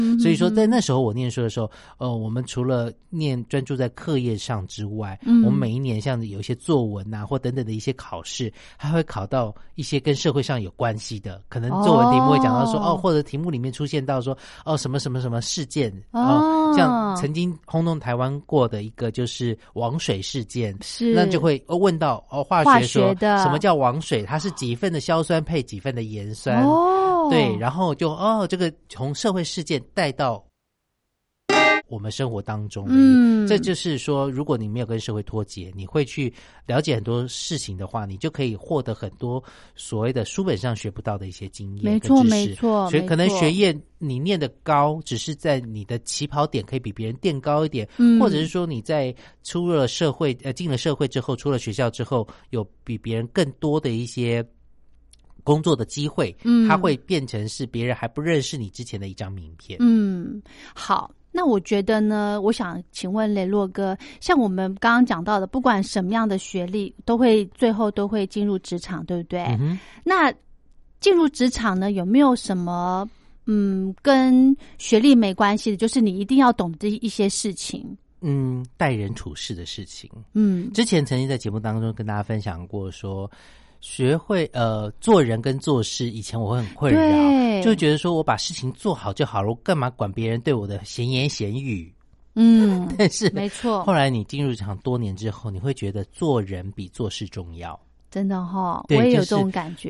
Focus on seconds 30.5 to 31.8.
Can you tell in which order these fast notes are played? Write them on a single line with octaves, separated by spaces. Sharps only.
G4 G#4 D#4